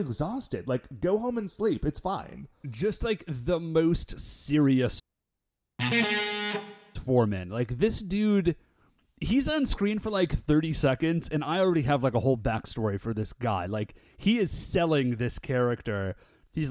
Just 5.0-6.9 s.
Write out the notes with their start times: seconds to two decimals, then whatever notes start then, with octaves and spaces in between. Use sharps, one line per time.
5.80 B2
5.91 A#3
6.03 G#3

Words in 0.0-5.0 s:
exhausted. Like, go home and sleep. It's fine." just like the most serious